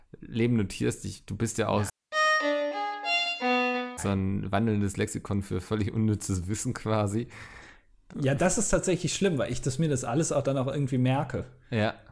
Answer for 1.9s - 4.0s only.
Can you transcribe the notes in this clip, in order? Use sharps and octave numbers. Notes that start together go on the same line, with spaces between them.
D#5
D4
G#4
F5
B3